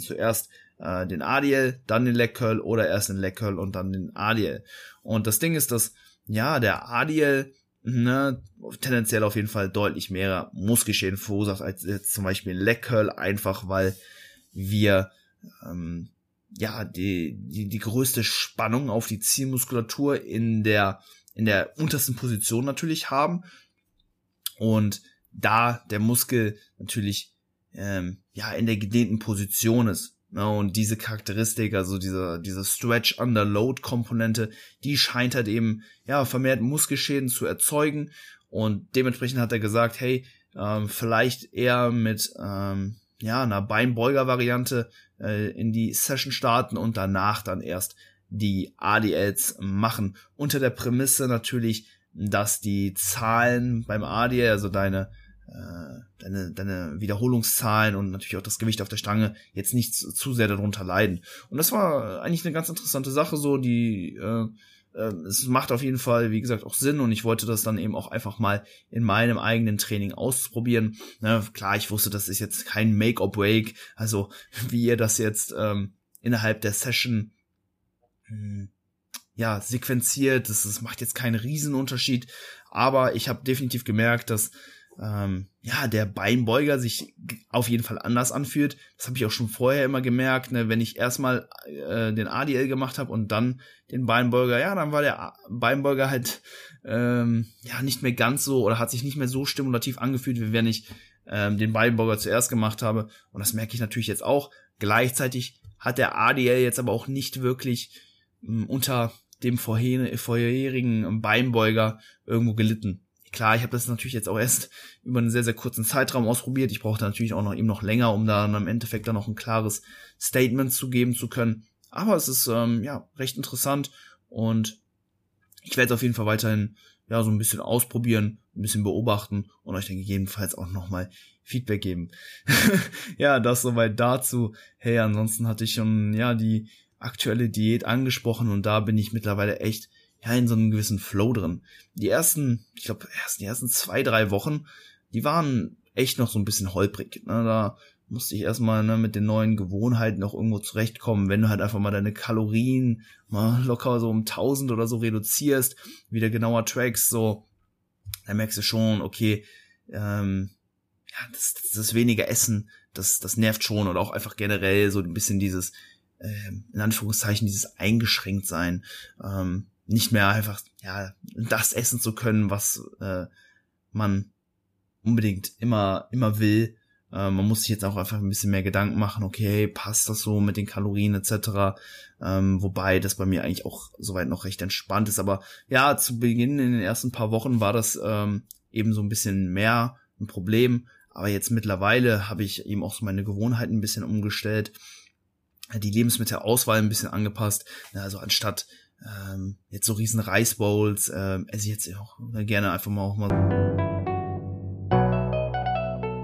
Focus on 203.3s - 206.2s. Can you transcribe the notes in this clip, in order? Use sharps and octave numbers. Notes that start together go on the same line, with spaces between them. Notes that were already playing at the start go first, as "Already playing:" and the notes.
Already playing: G1 F#2 E3 G3
B3
E4
F#4
B1 B2 F#3 F#5
E5
D#5
F#5
F#5
E5
A4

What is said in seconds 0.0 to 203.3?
Zuerst äh, den ADL, dann den Leg Curl oder erst den Leg Curl und dann den ADL. Und das Ding ist, dass ja, der Adiel ne, tendenziell auf jeden Fall deutlich mehr Muskelschäden verursacht als jetzt zum Beispiel ein Curl, einfach weil wir ähm, ja die, die, die größte Spannung auf die Zielmuskulatur in der in der untersten Position natürlich haben. Und da der Muskel natürlich ähm, ja in der gedehnten Position ist und diese Charakteristik, also diese, diese Stretch Under Load Komponente, die scheint halt eben, ja, vermehrt Muskelschäden zu erzeugen. Und dementsprechend hat er gesagt, hey, ähm, vielleicht eher mit, ähm, ja, einer Beinbeuger-Variante äh, in die Session starten und danach dann erst die ADLs machen. Unter der Prämisse natürlich, dass die Zahlen beim ADL, also deine deine, deine Wiederholungszahlen und natürlich auch das Gewicht auf der Stange jetzt nicht zu, sehr darunter leiden. Und das war eigentlich eine ganz interessante Sache, so die äh, äh, es macht auf jeden Fall, wie gesagt, auch Sinn und ich wollte das dann eben auch einfach mal in meinem eigenen Training ausprobieren. Ne, klar, ich wusste, das ist jetzt kein Make or Break, also wie ihr das jetzt ähm, innerhalb der Session hm, ja sequenziert, das, das macht jetzt keinen Riesenunterschied, aber ich habe definitiv gemerkt, dass ähm, ja, der Beinbeuger sich auf jeden Fall anders anfühlt. Das habe ich auch schon vorher immer gemerkt, ne? wenn ich erstmal äh, den ADL gemacht habe und dann den Beinbeuger, ja, dann war der Beinbeuger halt ähm, ja nicht mehr ganz so oder hat sich nicht mehr so stimulativ angefühlt, wie wenn ich ähm, den Beinbeuger zuerst gemacht habe. Und das merke ich natürlich jetzt auch. Gleichzeitig hat der ADL jetzt aber auch nicht wirklich ähm, unter dem vorherigen Beinbeuger irgendwo gelitten. Klar, ich habe das natürlich jetzt auch erst über einen sehr, sehr kurzen Zeitraum ausprobiert. Ich brauchte natürlich auch noch eben noch länger, um da im Endeffekt dann noch ein klares Statement zu geben zu können. Aber es ist ähm, ja recht interessant und ich werde es auf jeden Fall weiterhin ja so ein bisschen ausprobieren, ein bisschen beobachten und euch dann gegebenenfalls auch nochmal Feedback geben. ja, das soweit dazu. Hey, ansonsten hatte ich schon ja die aktuelle Diät angesprochen und da bin ich mittlerweile echt ja in so einem gewissen Flow drin. Die ersten, ich glaube, erst die ersten zwei, drei Wochen, die waren echt noch so ein bisschen holprig. Ne? Da musste ich erstmal ne, mit den neuen Gewohnheiten noch irgendwo zurechtkommen. Wenn du halt einfach mal deine Kalorien mal locker so um 1000 oder so reduzierst, wieder genauer trackst, so, dann merkst du schon, okay, ähm, ja, das, das ist weniger Essen, das, das nervt schon oder auch einfach generell so ein bisschen dieses, ähm, in Anführungszeichen, dieses eingeschränkt sein. Ähm, nicht mehr einfach ja das essen zu können, was äh, man unbedingt immer immer will. Äh, man muss sich jetzt auch einfach ein bisschen mehr Gedanken machen. Okay, passt das so mit den Kalorien etc. Ähm, wobei das bei mir eigentlich auch soweit noch recht entspannt ist. Aber ja, zu Beginn in den ersten paar Wochen war das ähm, eben so ein bisschen mehr ein Problem. Aber jetzt mittlerweile habe ich eben auch so meine Gewohnheiten ein bisschen umgestellt, die Lebensmittelauswahl ein bisschen angepasst. Also anstatt ähm, jetzt so riesen Reisbowls, äh, esse ich jetzt auch gerne einfach mal auch mal